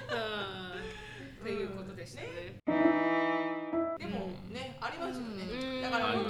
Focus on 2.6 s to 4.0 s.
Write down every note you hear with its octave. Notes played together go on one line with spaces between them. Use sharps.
E3 D#4
E4
D#4
E4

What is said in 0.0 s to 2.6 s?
っていうことでしたね。